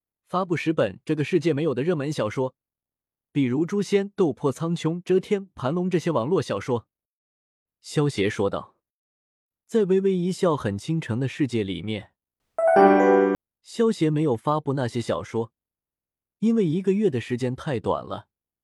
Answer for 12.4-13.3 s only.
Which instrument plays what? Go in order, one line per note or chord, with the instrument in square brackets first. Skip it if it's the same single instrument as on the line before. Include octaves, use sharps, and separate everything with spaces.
[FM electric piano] E5
F#5
[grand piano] G3 D4 F#4 [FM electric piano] G4 G5
[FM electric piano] B4 B5